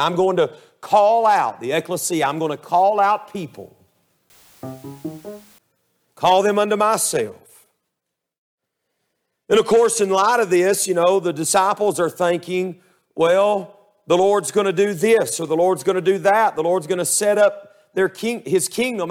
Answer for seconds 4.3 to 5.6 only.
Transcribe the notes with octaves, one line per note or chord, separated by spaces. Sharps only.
C3
C#3
D#3
G#3